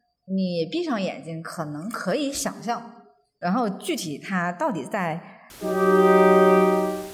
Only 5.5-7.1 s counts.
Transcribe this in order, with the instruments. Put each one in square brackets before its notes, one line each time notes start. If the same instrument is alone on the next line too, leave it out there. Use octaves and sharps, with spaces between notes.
[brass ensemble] F#3 D#4 G4